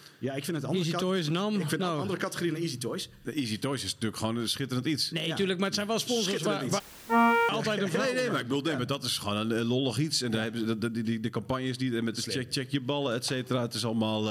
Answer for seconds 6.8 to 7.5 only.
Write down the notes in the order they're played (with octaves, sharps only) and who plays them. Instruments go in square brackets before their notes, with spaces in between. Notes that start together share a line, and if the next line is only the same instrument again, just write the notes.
[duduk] A#3 [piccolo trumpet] A#4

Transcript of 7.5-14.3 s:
altijd een Nee, nee, maar ik bedoel, nee, maar dat is gewoon een, eh, lollig iets. En daar hebben ze de, de, die- de campagnes die met de check, check je ballen, et cetera. Het is allemaal.